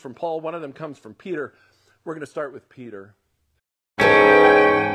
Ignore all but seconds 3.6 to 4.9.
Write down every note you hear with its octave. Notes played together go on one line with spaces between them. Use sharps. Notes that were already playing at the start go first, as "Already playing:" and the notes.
E2 G#2 C#4 A4 B4 G5